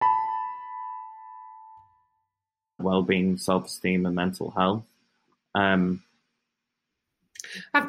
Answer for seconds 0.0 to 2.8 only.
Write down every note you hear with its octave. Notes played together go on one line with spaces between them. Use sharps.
A5 B5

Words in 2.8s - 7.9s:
well-being, self-esteem, and mental health. Um, I've